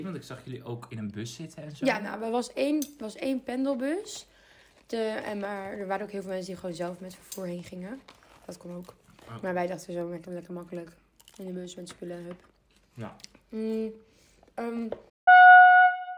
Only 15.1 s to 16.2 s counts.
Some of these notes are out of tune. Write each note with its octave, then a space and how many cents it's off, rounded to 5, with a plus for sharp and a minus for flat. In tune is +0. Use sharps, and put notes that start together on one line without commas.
F#5 -25